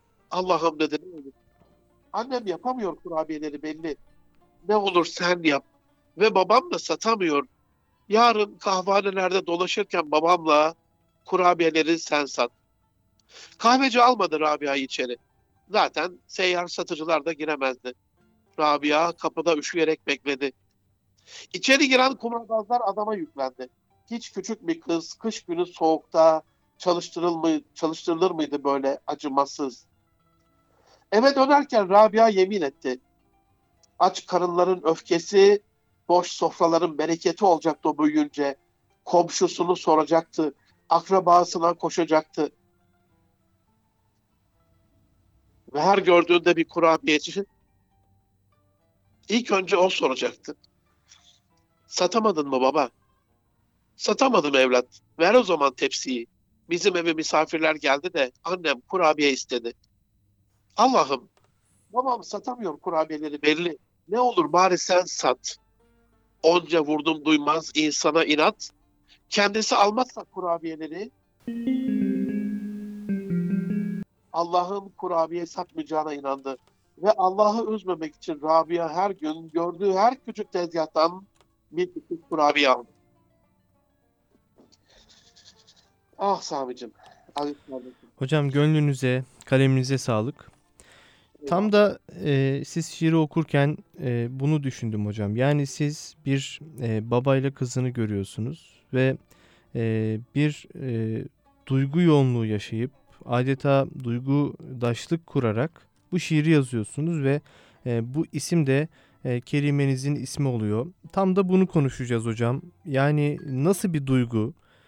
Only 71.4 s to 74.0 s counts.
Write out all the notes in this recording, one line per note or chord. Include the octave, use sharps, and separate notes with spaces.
A#3
C4
G#3
G3
G3
G#3
G3
F3
G3
G#3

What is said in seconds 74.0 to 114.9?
Allah'ın kurabiye satmayacağına inandı. Ve Allah'ı üzmemek için Rabia her gün gördüğü her küçük tezgahtan bir küçük kurabiye aldı. Ah Sami'cim. Hocam gönlünüze, kaleminize sağlık. Tam da e, siz şiiri okurken e, bunu düşündüm hocam. Yani siz bir e, babayla kızını görüyorsunuz ve e, bir e, duygu yoğunluğu yaşayıp adeta duygudaşlık kurarak bu şiiri yazıyorsunuz ve e, bu isim de e, kelimenizin ismi oluyor. Tam da bunu konuşacağız hocam. Yani nasıl bir duygu,